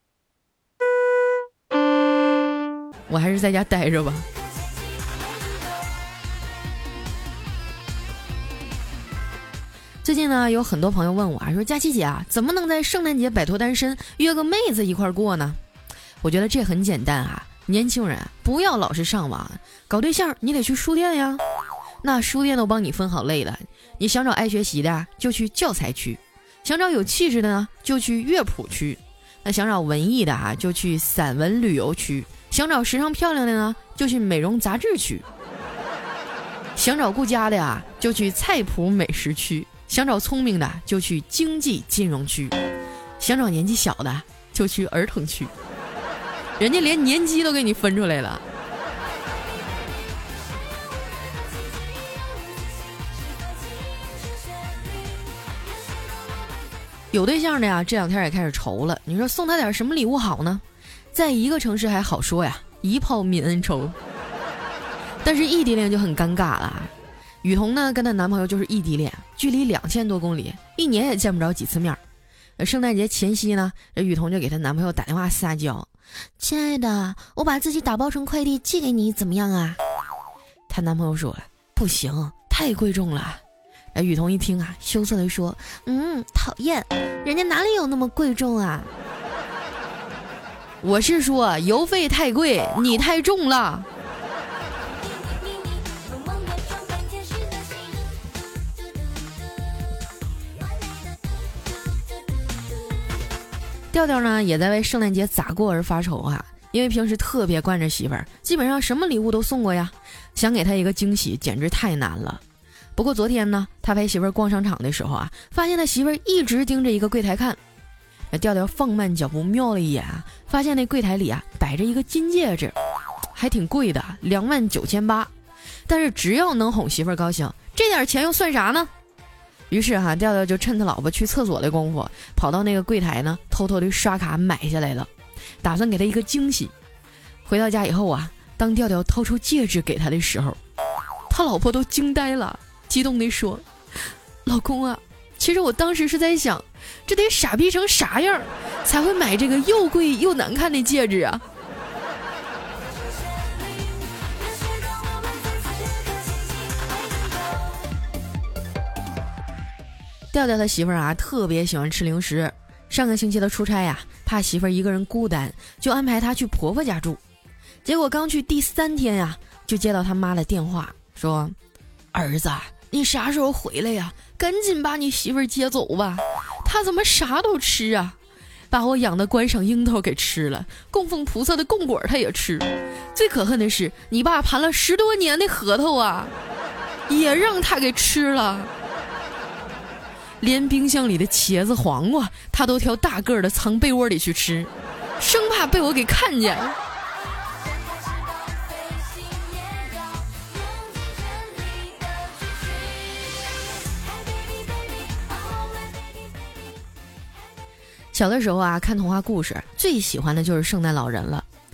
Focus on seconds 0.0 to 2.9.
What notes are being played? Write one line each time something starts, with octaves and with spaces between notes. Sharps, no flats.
B4
D4 C5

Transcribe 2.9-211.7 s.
我还是在家待着吧。最近呢，有很多朋友问我啊，说佳琪姐啊，怎么能在圣诞节摆脱单身，约个妹子一块过呢？我觉得这很简单啊。年轻人不要老是上网搞对象，你得去书店呀。那书店都帮你分好类了，你想找爱学习的就去教材区，想找有气质的呢就去乐谱区，那想找文艺的啊就去散文旅游区，想找时尚漂亮的呢就去美容杂志区，想找顾家的呀就去菜谱美食区，想找聪明的就去经济金融区，想找年纪小的就去儿童区。人家连年级都给你分出来了。有对象的呀，这两天也开始愁了。你说送他点什么礼物好呢？在一个城市还好说呀，一炮泯恩仇。但是异地恋就很尴尬了。雨桐呢，跟她男朋友就是异地恋，距离两千多公里，一年也见不着几次面。圣诞节前夕呢，这雨桐就给她男朋友打电话撒娇。亲爱的，我把自己打包成快递寄给你，怎么样啊？她男朋友说：“不行，太贵重了。”哎，雨桐一听啊，羞涩地说：“嗯，讨厌，人家哪里有那么贵重啊？我是说邮费太贵，你太重了。”调调呢，也在为圣诞节咋过而发愁啊！因为平时特别惯着媳妇儿，基本上什么礼物都送过呀，想给她一个惊喜，简直太难了。不过昨天呢，他陪媳妇儿逛商场的时候啊，发现他媳妇儿一直盯着一个柜台看。调调放慢脚步瞄了一眼啊，发现那柜台里啊摆着一个金戒指，还挺贵的，两万九千八。但是只要能哄媳妇儿高兴，这点钱又算啥呢？于是哈，调调就趁他老婆去厕所的功夫，跑到那个柜台呢，偷偷的刷卡买下来了，打算给他一个惊喜。回到家以后啊，当调调掏出戒指给他的时候，他老婆都惊呆了，激动地说：“老公啊，其实我当时是在想，这得傻逼成啥样，才会买这个又贵又难看的戒指啊？”调调他媳妇儿啊，特别喜欢吃零食。上个星期他出差呀，怕媳妇儿一个人孤单，就安排她去婆婆家住。结果刚去第三天呀，就接到他妈的电话，说：“儿子，你啥时候回来呀？赶紧把你媳妇儿接走吧，她怎么啥都吃啊？把我养的观赏樱桃给吃了，供奉菩萨的供果她也吃。最可恨的是，你爸盘了十多年的核桃啊，也让他给吃了。”连冰箱里的茄子、黄瓜，他都挑大个的藏被窝里去吃，生怕被我给看见。小的时候啊，看童话故事，最喜欢的就是圣诞老人了。